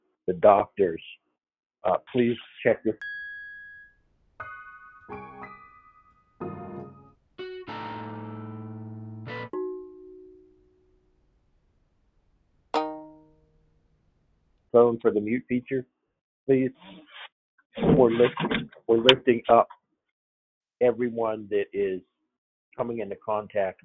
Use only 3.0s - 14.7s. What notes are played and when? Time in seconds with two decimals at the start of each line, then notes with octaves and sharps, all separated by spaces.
3.01 G#6
4.40 C#6 D#6 F#6 C7
5.08 C2 G#4 G5 G#5 C#6 D7
5.42 D6 D#6 B6
6.40 F1 G2 D#3 F#3 F4 D#6
6.77 C#3
7.39 F#4
7.68 A2 D#4 A4 G5 A5 A#5
9.27 A#2 A4 B4
9.53 D#4 F#4
12.74 D#3 D#4 G5